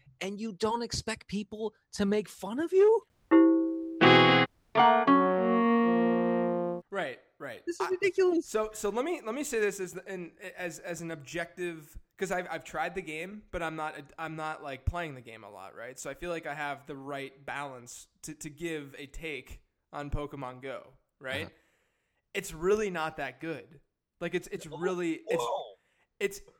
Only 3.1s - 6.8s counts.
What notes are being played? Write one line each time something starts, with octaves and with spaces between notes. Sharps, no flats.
E4 G4 C5
B2 E3 C4 F#4 G#4
A3 A#3 F#5
F#3 C#4
A#3
F3